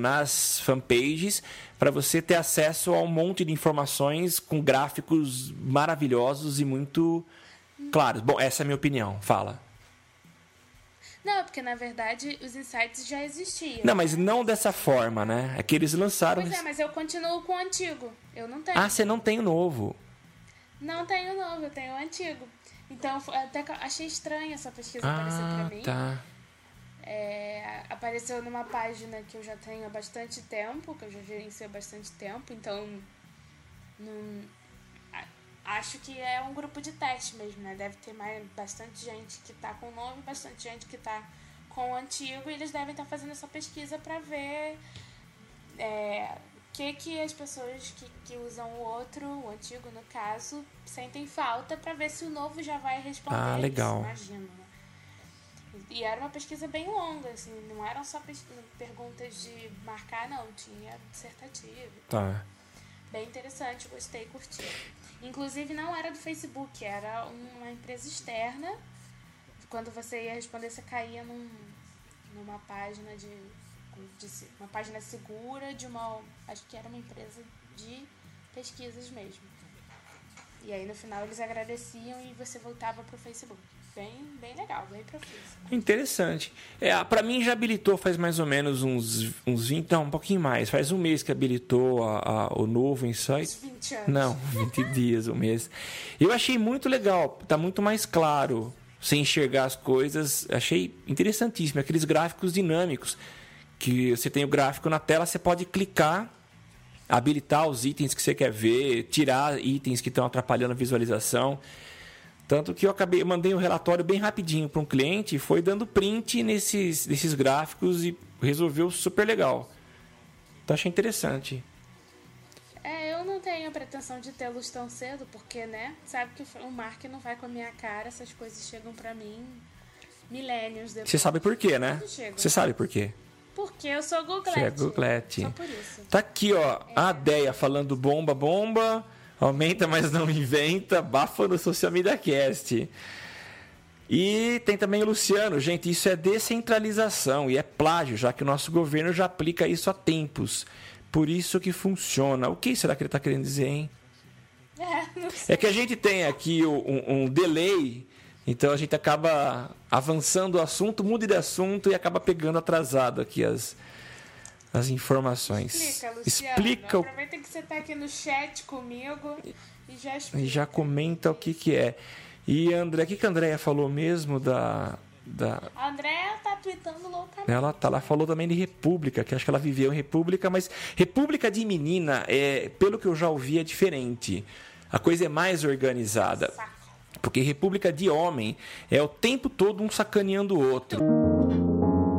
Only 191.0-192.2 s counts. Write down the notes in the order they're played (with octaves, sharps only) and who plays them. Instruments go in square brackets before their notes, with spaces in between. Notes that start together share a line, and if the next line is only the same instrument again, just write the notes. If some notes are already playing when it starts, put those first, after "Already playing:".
Already playing: [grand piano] D#3 D#4
A#3
F2
C4
F3
G#3
F#2